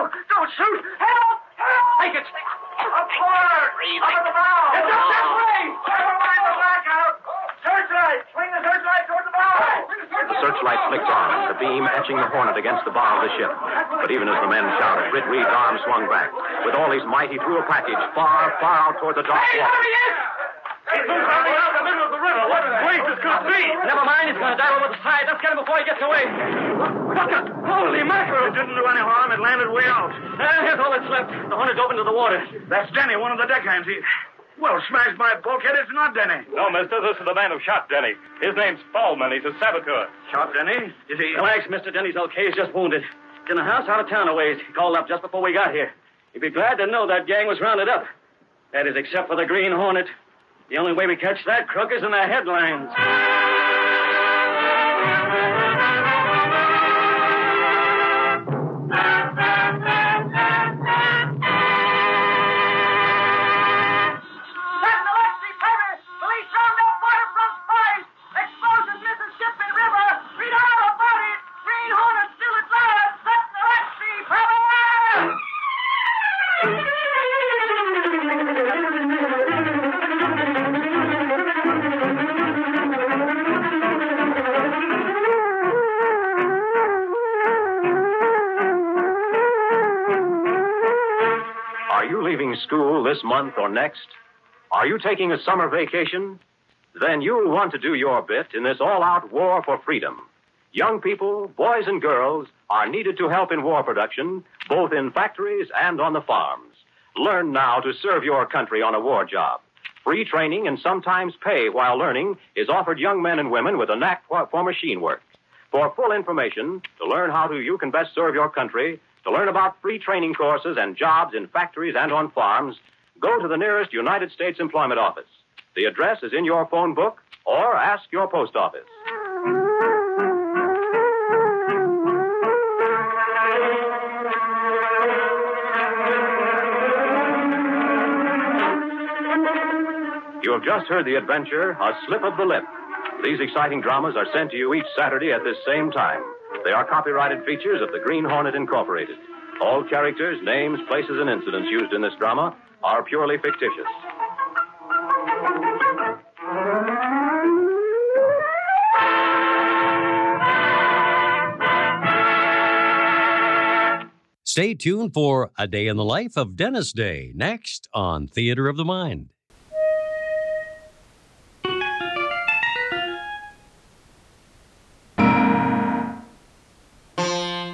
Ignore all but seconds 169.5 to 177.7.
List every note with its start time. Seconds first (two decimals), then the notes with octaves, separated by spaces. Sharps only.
169.72 D#5
171.65 F#4
171.81 G#5
172.01 F4
172.16 D5
172.31 F5
172.48 A5
172.63 A#5
172.76 B4
172.92 F4
173.08 G#5
175.18 F1 G#2 A#3 E6 D7
177.18 F3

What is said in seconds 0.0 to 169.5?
Don't shoot. Help! Help! Take it. Up forward! Up at the bow! It's up this way! Never mind the blackout! Searchlight! Swing the searchlight toward the bow! The searchlight flicked on, the beam etching the Hornet against the bow of the ship. But even as the men shouted, Britt Reed's arm swung back. With all his might, he threw a package far, far out toward the dark Hey, water. there he is! He's running out the middle of the river. What places could it be? Never mind. He's going to dive over the side. Let's get him before he gets away. Look, look, holy mackerel. It didn't do any harm. It landed way out. Uh, here's all that's left. The Hornet's open to the water. That's Denny, one of the deckhands. He... Well, smashed my bulkhead. It's not Denny. No, mister, this is the man who shot Denny. His name's Fallman. He's a saboteur. Shot Denny? Is he... Relax, Mr. Denny's okay. He's just wounded. He's in a house out of town a ways. He called up just before we got here. He'd be glad to know that gang was rounded up. That is, except for the Green Hornet. The only way we catch that crook is in the headlines. School this month or next? Are you taking a summer vacation? Then you'll want to do your bit in this all out war for freedom. Young people, boys and girls, are needed to help in war production, both in factories and on the farms. Learn now to serve your country on a war job. Free training and sometimes pay while learning is offered young men and women with a knack for, machine work. For full information, to learn how to, you can best serve your country, To learn about free training courses and jobs in factories and on farms, go to the nearest United States Employment Office. The address is in your phone book or ask your post office. You have just heard the adventure, A Slip of the Lip. These exciting dramas are sent to you each Saturday at this same time. They are copyrighted features of the Green Hornet Incorporated. All characters, names, places, and incidents used in this drama are purely fictitious. Stay tuned for A Day in the Life of Dennis Day next on Theater of the Mind.